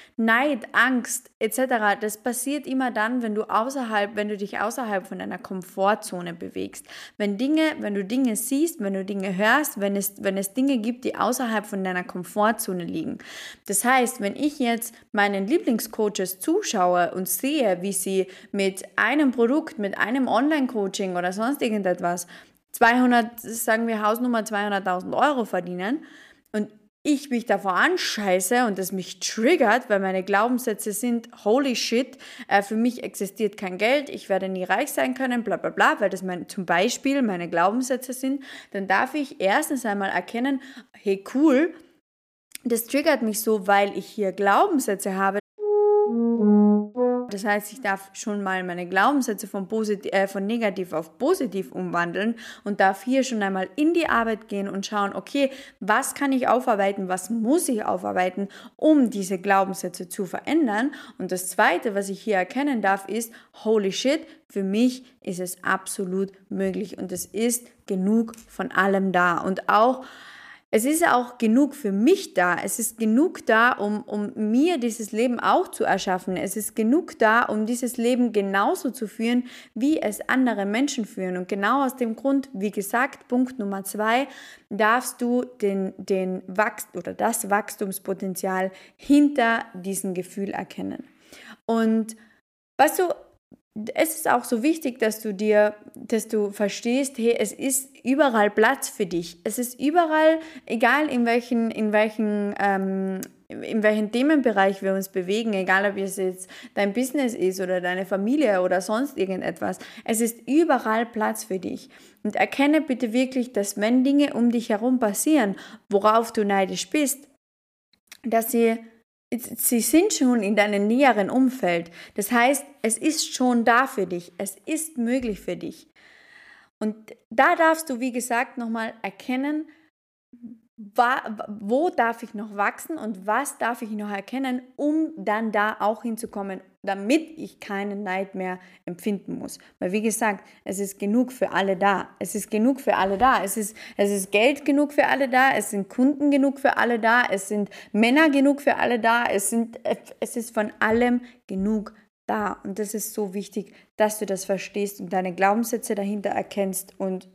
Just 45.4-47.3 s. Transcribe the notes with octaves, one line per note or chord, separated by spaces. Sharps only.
G#4
A#3
G#3
B3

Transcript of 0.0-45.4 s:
Neid, Angst etc. das passiert immer dann, wenn du außerhalb, wenn du dich außerhalb von deiner Komfortzone bewegst. Wenn Dinge, wenn du Dinge siehst, wenn du Dinge hörst, wenn es wenn es Dinge gibt, die außerhalb von deiner Komfortzone liegen. Das heißt, wenn ich jetzt meinen Lieblingscoaches zuschaue und sehe, wie sie mit einem Produkt, mit einem Online-Coaching oder sonst irgendetwas 200, sagen wir Hausnummer 200.000 Euro verdienen und ich mich davor anscheiße und es mich triggert, weil meine Glaubenssätze sind, holy shit, äh, für mich existiert kein Geld, ich werde nie reich sein können, bla bla bla, weil das mein, zum Beispiel meine Glaubenssätze sind, dann darf ich erstens einmal erkennen, hey cool, das triggert mich so, weil ich hier Glaubenssätze habe.